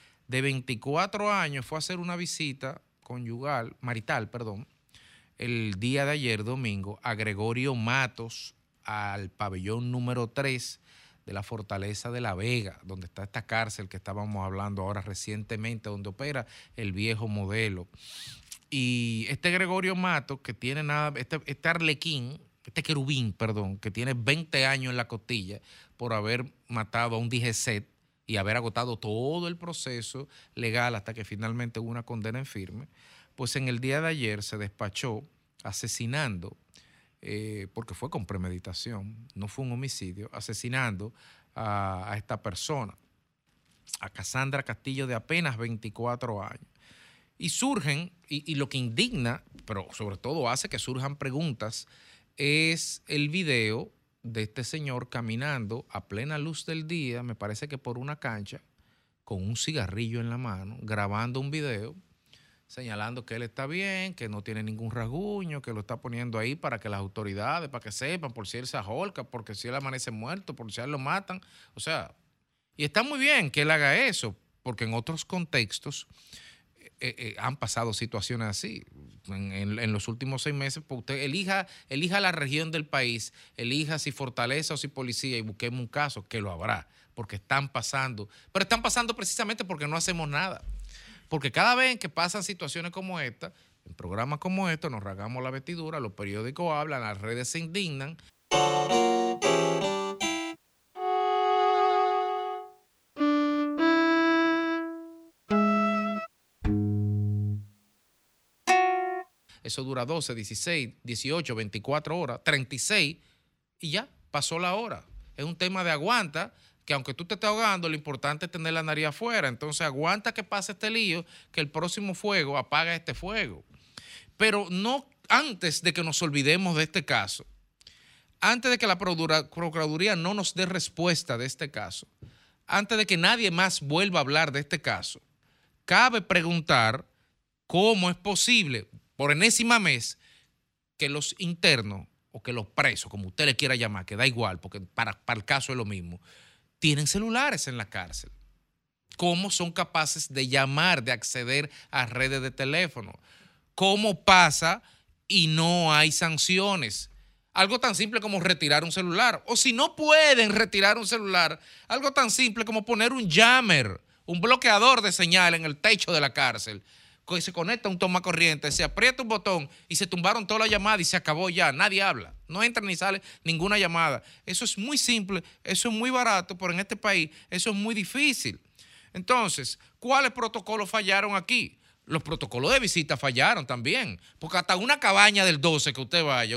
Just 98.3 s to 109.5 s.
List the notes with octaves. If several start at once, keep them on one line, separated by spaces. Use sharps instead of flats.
D3 F3 F#3 F4 F#4 A4
F#3 A#3 F4 A#4
E3 F3 C#4 E4 G4 G#4
G3 D4
E4 F5 G5
F#4 G#4
D4
E4
G#3 E5
G#2
F4 F#4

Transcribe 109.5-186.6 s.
eso dura 12, 16, 18, 24 horas, 36, y ya, pasó la hora. Es un tema de aguanta, que aunque tú te estés ahogando, lo importante es tener la nariz afuera. Entonces aguanta que pase este lío, que el próximo fuego apaga este fuego. Pero no antes de que nos olvidemos de este caso, antes de que la Procura- Procuraduría no nos dé respuesta de este caso, antes de que nadie más vuelva a hablar de este caso, cabe preguntar cómo es posible, por enésima mes, que los internos o que los presos, como usted le quiera llamar, que da igual, porque para, para el caso es lo mismo, tienen celulares en la cárcel. ¿Cómo son capaces de llamar, de acceder a redes de teléfono? ¿Cómo pasa y no hay sanciones? Algo tan simple como retirar un celular. O si no pueden retirar un celular, algo tan simple como poner un jammer, un bloqueador de señal en el techo de la cárcel. Que se conecta un toma corriente, se aprieta un botón y se tumbaron todas las llamadas y se acabó ya. Nadie habla. No entra ni sale ninguna llamada. Eso es muy simple, eso es muy barato, pero en este país eso es muy difícil. Entonces, ¿cuáles protocolos fallaron aquí? Los protocolos de visita fallaron también, porque hasta una cabaña del 12 que usted vaya,